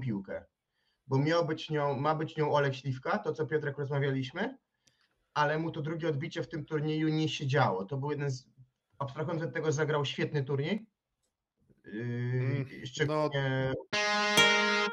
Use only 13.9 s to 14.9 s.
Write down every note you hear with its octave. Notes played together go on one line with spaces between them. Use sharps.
G#3
A#4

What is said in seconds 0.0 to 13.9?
piłkę. Bo miał być nią, ma być nią Olek Śliwka, to co Piotrek rozmawialiśmy, ale mu to drugie odbicie w tym turnieju nie się działo. To był jeden z, abstrahując od tego, zagrał świetny turniej. Mm, Yy, szczególnie